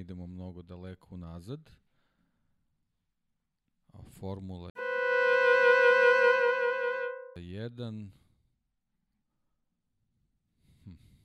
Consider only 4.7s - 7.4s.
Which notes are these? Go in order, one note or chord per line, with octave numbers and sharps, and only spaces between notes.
B4 C5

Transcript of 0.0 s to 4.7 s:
idemo mnogo daleko unazad. A Formula